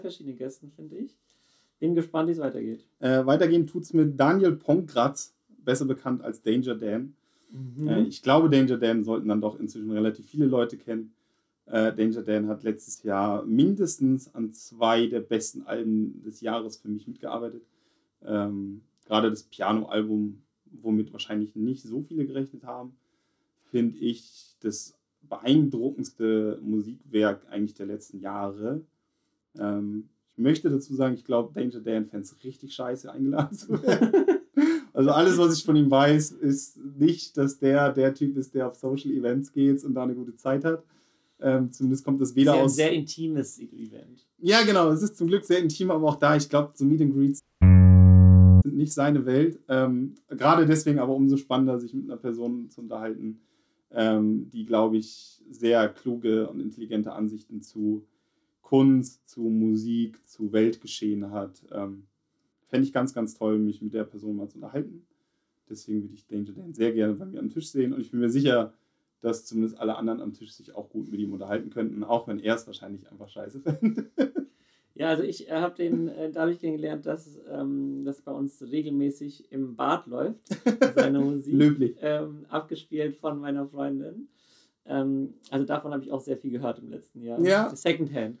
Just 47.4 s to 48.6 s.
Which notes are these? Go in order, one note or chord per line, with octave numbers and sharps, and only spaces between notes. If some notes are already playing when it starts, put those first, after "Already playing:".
F#2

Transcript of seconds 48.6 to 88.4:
sind nicht seine Welt. Ähm, gerade deswegen aber umso spannender, sich mit einer Person zu unterhalten, ähm, die, glaube ich, sehr kluge und intelligente Ansichten zu Kunst, zu Musik, zu Weltgeschehen hat. Ähm, Fände ich ganz, ganz toll, mich mit der Person mal zu unterhalten. Deswegen würde ich Danger Dan sehr gerne bei mir am Tisch sehen und ich bin mir sicher, dass zumindest alle anderen am Tisch sich auch gut mit ihm unterhalten könnten, auch wenn er es wahrscheinlich einfach scheiße fände. Ja, also ich äh, habe den äh, dadurch kennengelernt, dass ähm, das bei uns regelmäßig im Bad läuft, seine Musik. Ähm, abgespielt von meiner Freundin. Ähm, also davon habe ich auch sehr viel gehört im letzten Jahr. Ja. Secondhand.